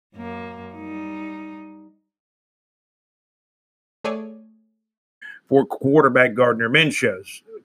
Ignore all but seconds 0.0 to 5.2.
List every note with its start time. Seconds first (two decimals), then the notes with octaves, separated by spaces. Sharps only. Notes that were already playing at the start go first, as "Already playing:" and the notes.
0.16 F#2 A#3
0.75 G3 D#4
4.04 A3 G#4 A4 C#5 D5 G#5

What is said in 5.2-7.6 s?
for quarterback Gardner Minshew.